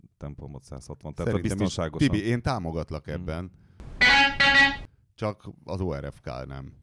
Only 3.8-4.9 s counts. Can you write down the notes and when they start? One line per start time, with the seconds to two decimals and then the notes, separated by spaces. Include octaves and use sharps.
4.02 B3
4.10 C#4
4.40 C#4
4.55 C#4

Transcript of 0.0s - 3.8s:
tempomot, 160. Tehát Szerintem a biztonságosan. Tibi, én támogatlak Mm. ebben,